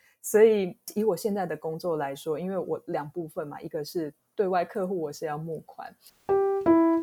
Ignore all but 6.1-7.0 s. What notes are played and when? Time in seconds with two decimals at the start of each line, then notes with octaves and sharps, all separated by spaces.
6.29 G4
6.66 E4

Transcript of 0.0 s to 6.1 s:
所以，以我现在的工作来说，因为我两部分嘛，一个是对外客户，我是要募款，